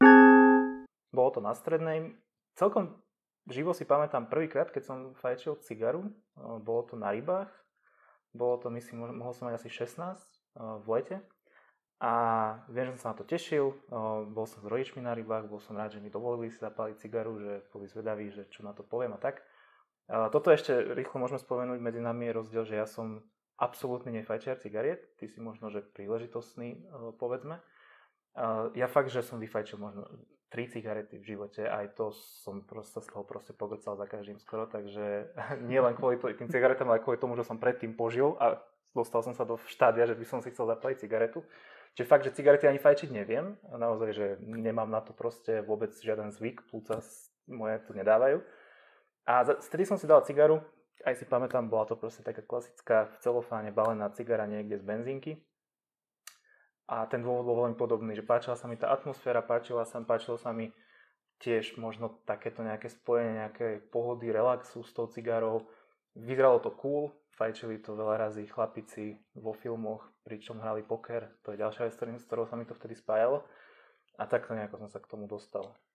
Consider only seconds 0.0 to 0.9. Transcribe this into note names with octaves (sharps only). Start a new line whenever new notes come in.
C4 G#4 A5 G#6